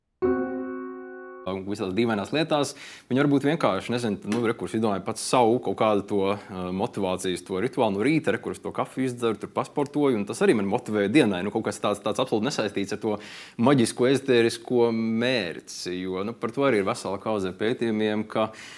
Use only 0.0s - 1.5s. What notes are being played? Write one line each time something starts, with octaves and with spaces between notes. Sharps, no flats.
C4 F#4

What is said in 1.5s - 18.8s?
visās dīvainās lietās. Viņi var būt vienkārši, nezinu, nu, rekurs izdomāja pats savu kaut kādu to uh, motivācijas, to rituālu no rīta, rekurs to kafiju izdzeru, tur pasportoju, un tas arī man motivēja dienai. Nu, kaut kas tāds, tāds absolūti nesaistīts ar to maģisko, ezotērisko mērci, jo nu, par to arī ir vesela kauze pētījumiem, ka